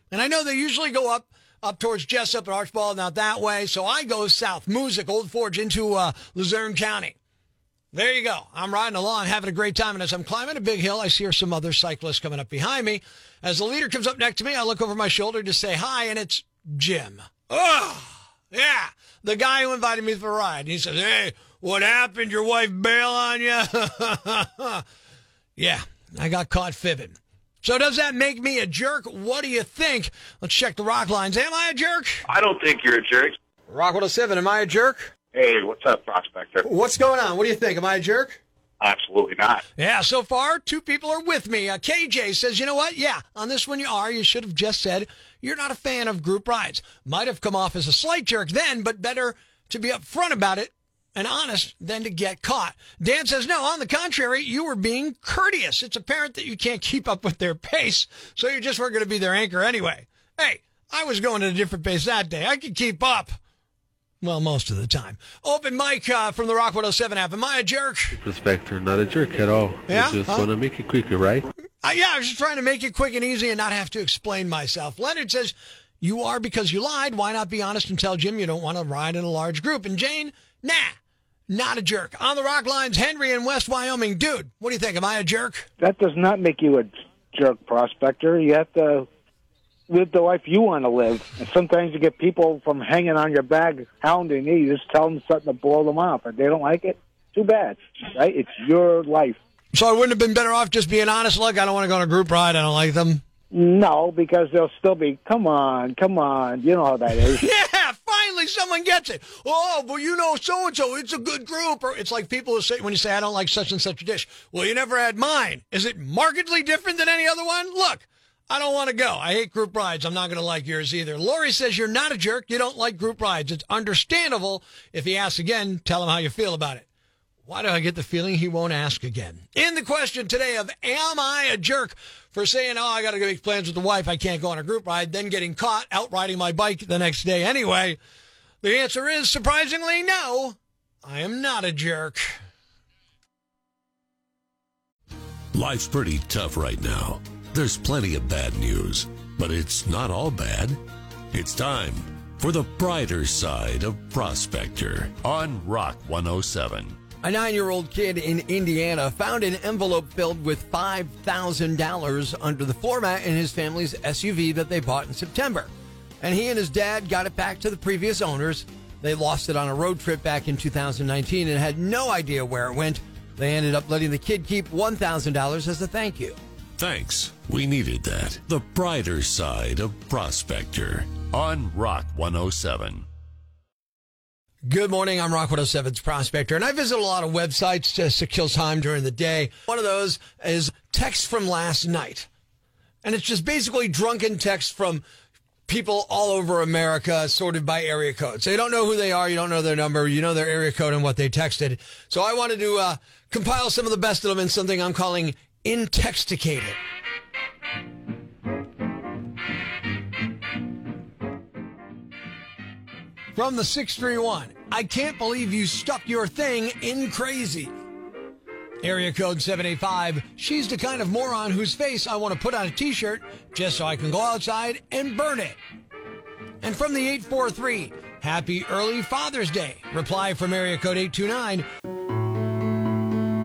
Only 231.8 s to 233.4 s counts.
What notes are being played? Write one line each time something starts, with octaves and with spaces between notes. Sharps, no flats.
F#3
A2
A3
A3
A2
A3